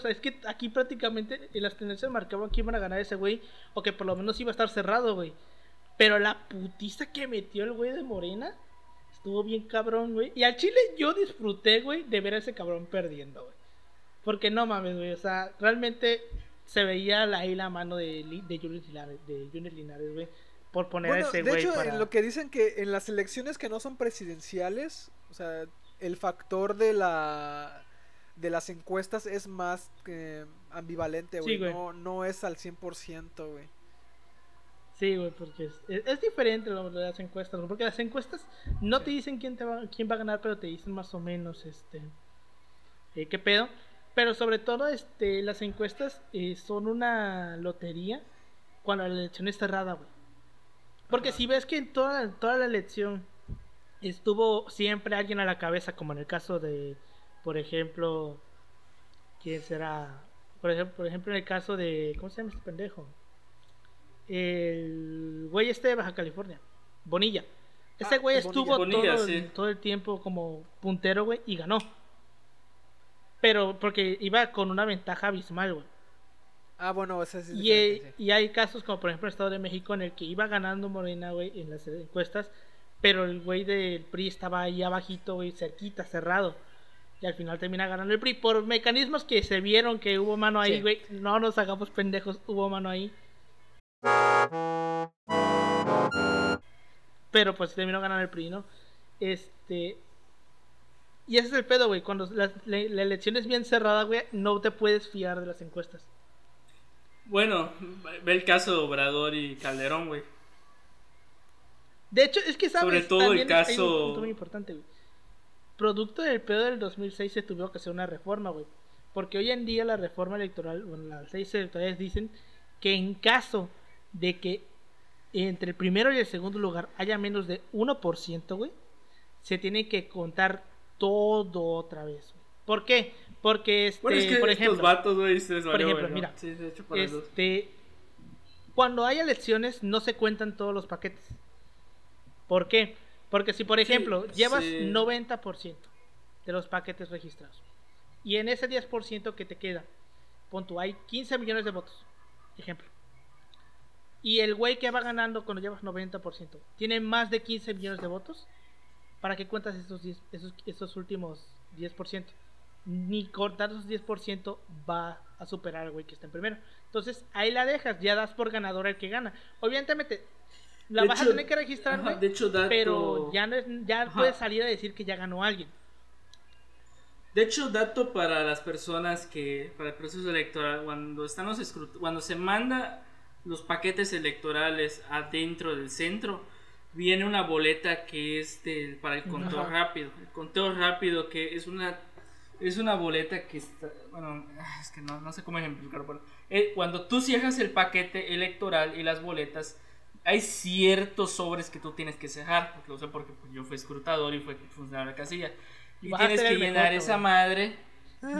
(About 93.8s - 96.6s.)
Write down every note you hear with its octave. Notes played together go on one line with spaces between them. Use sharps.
B2 B3 G#4 A#4 C#5
E3
G2 E3 A3 B5
B2 D3 F3 G#3
E2 G2 F6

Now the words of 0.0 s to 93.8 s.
sea, es que aquí prácticamente en las tendencias marcaban que iban a ganar ese güey, o que por lo menos iba a estar cerrado, güey. Pero la putiza que metió el güey de Morena estuvo bien cabrón, güey. Y al Chile yo disfruté, güey, de ver a ese cabrón perdiendo, güey. Porque no mames, güey, o sea, realmente se veía ahí la mano de, de Julius Linares, de Junior Linares, güey, por poner Bueno, a ese de güey hecho, para... en lo que dicen que en las elecciones que no son presidenciales, o sea, el factor de la de las encuestas es más eh, ambivalente, güey. Sí, no, no es al 100%, güey. Sí, güey, porque es, es- es diferente lo de las encuestas, porque las encuestas no te dicen quién te va, quién va a ganar, pero te dicen más o menos este eh, qué pedo. Pero sobre todo, este, las encuestas eh, son una lotería cuando la elección es cerrada, güey. Porque Ajá. si ves que en toda, toda la elección estuvo siempre alguien a la cabeza, como en el caso de, por ejemplo, ¿quién será? Por ejemplo, por ejemplo en el caso de, ¿cómo se llama este pendejo? El güey este de Baja California, Bonilla. Ese Ah, güey es estuvo Bonilla. Bonilla, todo, sí. todo el tiempo como puntero, güey, y ganó. Pero porque iba con una ventaja abismal, güey. Ah, bueno, ese sí es Y, eh, sí. y hay casos como por ejemplo el Estado de México en el que iba ganando Morena, güey, en las encuestas, pero el güey del PRI estaba ahí abajito, güey, cerquita, cerrado. Y al final termina ganando el PRI por mecanismos que se vieron que hubo mano ahí, Sí. güey. No nos hagamos pendejos, hubo mano ahí.